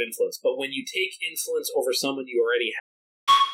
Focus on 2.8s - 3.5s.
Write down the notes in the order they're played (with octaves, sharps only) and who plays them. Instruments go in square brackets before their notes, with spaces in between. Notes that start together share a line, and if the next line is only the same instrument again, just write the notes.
[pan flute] C#6